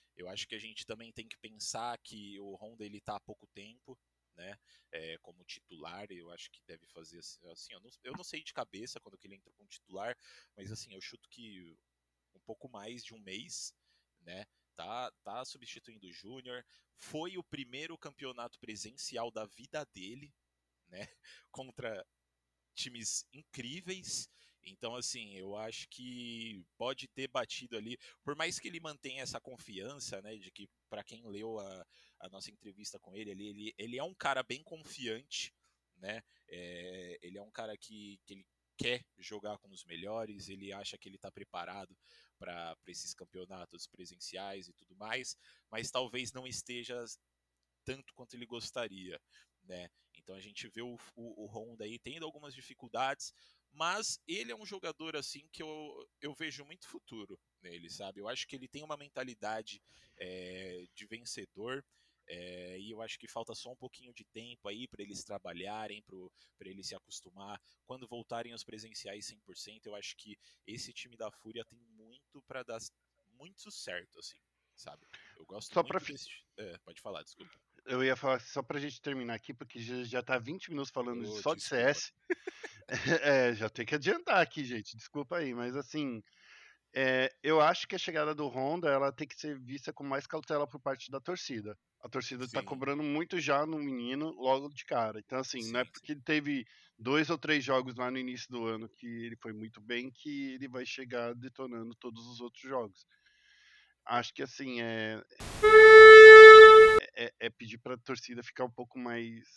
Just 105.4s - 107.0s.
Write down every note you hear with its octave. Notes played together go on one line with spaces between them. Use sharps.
A4